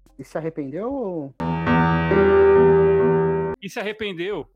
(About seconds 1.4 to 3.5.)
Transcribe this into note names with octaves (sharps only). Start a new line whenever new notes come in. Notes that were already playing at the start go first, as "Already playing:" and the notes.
Already playing: E2
E2
G3
E2
E2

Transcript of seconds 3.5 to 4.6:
E se arrependeu.